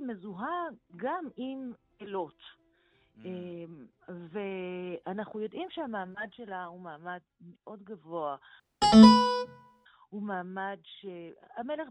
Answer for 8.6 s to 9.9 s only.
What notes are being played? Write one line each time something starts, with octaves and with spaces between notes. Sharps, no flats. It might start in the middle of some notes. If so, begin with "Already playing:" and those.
G#4
A3
B4